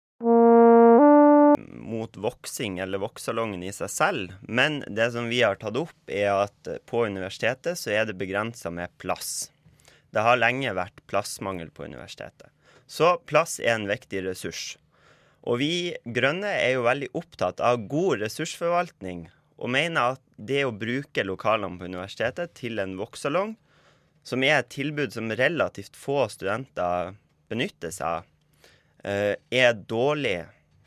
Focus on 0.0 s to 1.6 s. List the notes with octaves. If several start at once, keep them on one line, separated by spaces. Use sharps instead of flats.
A#3
D4